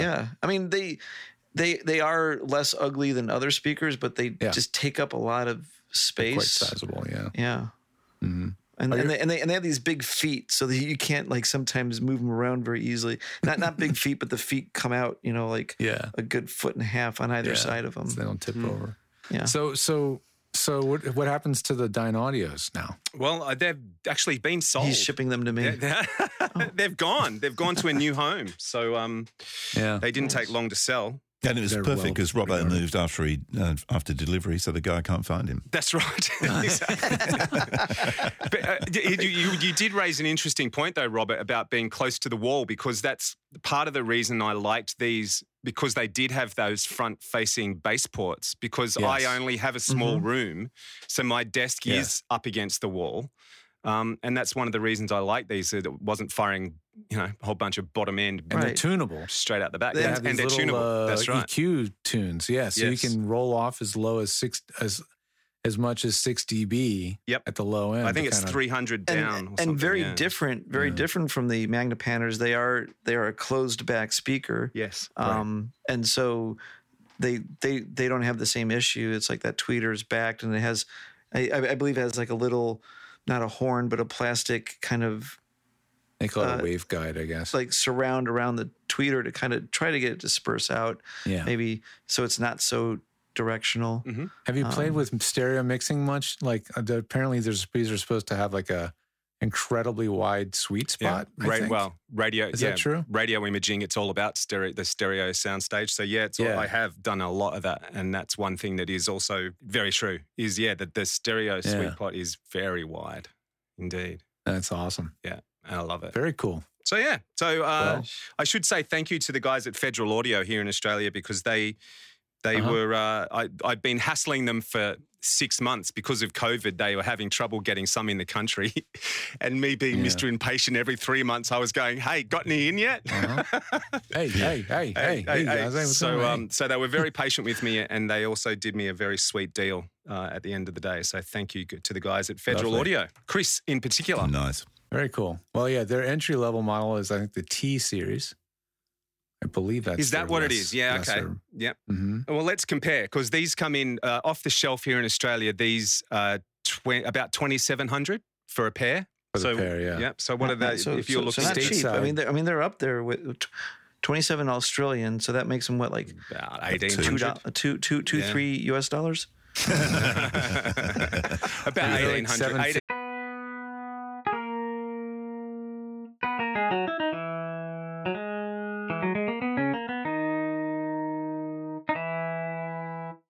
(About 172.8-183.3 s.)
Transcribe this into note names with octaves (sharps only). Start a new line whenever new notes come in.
B3 B4
G#4
A#3 A#4
B3 B4
A#3 A#4
G#3 G#4
F#3 F#4
E4
D#4
E3 E4
F#3
G#3
E3
F#3
G#3
A#3
B3
C#3 C#4
A#3
B3
D#3 D#4
D#4
E3 E4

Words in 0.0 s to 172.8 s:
yeah, I mean, they they they are less ugly than other speakers, but they Yeah. just take up a lot of space. quite sizable. Yeah. Yeah. And, and, they, and they and they have these big feet, so that you can't like sometimes move them around very easily. Not not big feet, but the feet come out, you know, like Yeah. a good foot and a half on either Yeah. side of them. So they don't tip over. Yeah. So so so what what happens to the Dynaudios now? Well, uh, they've actually been sold. He's shipping them to me. They've gone. They've gone to a new home. So um, Yeah. they didn't take long to sell. And it was They're perfect because Robbo regarded. moved after he uh, after delivery, so the guy can't find him. That's right. But uh, you, you, you did raise an interesting point, though, Robert, about being close to the wall, because that's part of the reason I liked these, because they did have those front facing bass ports, because Yes. I only have a small room. So my desk Yeah. is up against the wall. Um, and that's one of the reasons I like these. That it wasn't firing, you know, a whole bunch of bottom end and they're tunable. straight out the back. They and, and they're little tunable. uh, that's right. EQ tunes. Yeah, so Yes. you can roll off as low as six as as much as six dB. Yep. At the low end. I think it's kind of- 300 down. and, something, and very yeah. different, very different from the Magneplanars. They are they are a closed back speaker. Yes. Um, and so they they they don't have the same issue. It's like that tweeter is backed, and it has, I, I I believe, it has like a little, not a horn, but a plastic kind of They call it uh, a wave guide, I guess. like surround around the tweeter to kind of try to get it to disperse out. Yeah. maybe so it's not so directional. Have you um, played with stereo mixing much? Like uh, apparently, there's these are supposed to have like a incredibly wide sweet spot. I Ra- think. well, radio. Is yeah, that true? Radio imaging. It's all about stereo, the stereo soundstage. So yeah, it's all, I have done a lot of that, and that's one thing that is also very true. Is yeah, that the stereo Yeah. sweet spot is very wide, indeed. that's awesome. Yeah, I love it. Very cool. So yeah, so uh, Well- I should say thank you to the guys at Federal Audio here in Australia because they they Uh-huh. were uh, I, I'd been hassling them for six months because of COVID. They were having trouble getting some in the country, and me being Yeah. Mister Impatient every three months, I was going, "Hey, got any in yet?" Hey, hey, hey, hey, hey, guys. Hey, so, um, so they were very patient with me, and they also did me a very sweet deal uh, at the end of the day. So, thank you to the guys at Federal Lovely. Audio, Chris in particular. Nice. Very cool. Well, yeah, their entry level model is I think the T series. I believe that's Is that what it less- is? Yeah. Okay. lesser- Yep. Mhm. Well, let's compare because these come in uh, off the shelf here in Australia. These uh, tw- about twenty seven hundred for a pair. For the so pair, yeah. Yep. So what are they? So, if you're so, looking so not at cheap. I mean, they're, I mean, they're up there with. t- 27 Australian, so that makes them what, like about eighteen two, hundred. do- two, two, two, Yeah. three US dollars? About Maybe like 1800, 750.